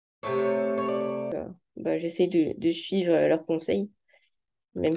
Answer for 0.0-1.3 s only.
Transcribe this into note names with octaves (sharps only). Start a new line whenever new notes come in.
C3 F3 A3 C4 C#5
C#5
D5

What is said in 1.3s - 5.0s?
euh, bah, j'essaie de, suivre euh, leurs conseils, même